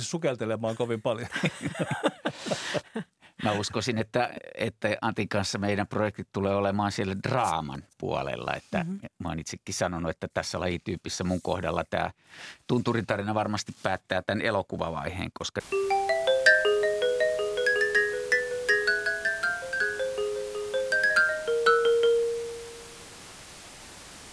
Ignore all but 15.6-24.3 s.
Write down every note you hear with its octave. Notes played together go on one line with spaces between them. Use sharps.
G4
G5
E5
C5
D#5 G6 A6
G#4
D#5
B4
D#5
G#4
B4
G#6
G#4
A6
G#4 G#6 A#6
B4
B4 A6 B6
B4
G#4 G#6 A#6
E5 F#6 G#6
E5 F#6 G#6
E5 G6 A6
F5 F6 G6
C5
G6
G#4 F#6 G#6
C5
G#4
C5
G#4
C5
D#5 G6
G#6
D#5
F6 G6
D#5
A#4
A#4 E6 F#6
A#4
A#4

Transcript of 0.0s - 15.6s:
sukeltelemaan kovin paljon. Mä uskoisin, että, että Antin kanssa meidän projektit tulee olemaan siellä draaman puolella. Että mm-hmm. Mä oon itsekin sanonut, että tässä lajityypissä mun kohdalla tämä tunturitarina varmasti päättää tämän elokuvavaiheen, koska